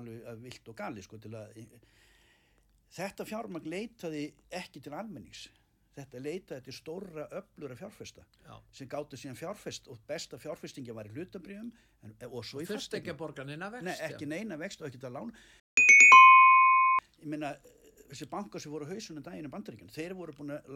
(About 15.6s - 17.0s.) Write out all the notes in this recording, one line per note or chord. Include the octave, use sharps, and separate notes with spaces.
D#7
C#7
D#7
C6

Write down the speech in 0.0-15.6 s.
alveg vilt og gali sko til að þetta fjármagn leitaði ekki til almennings. Þetta leitaði til stóra öflura fjárfesta Já. sem gáttu síðan fjárfest og besta fjárfestingi var í hlutabriðum og svo í fyrst ekki neina vext ekki og ekki að lána.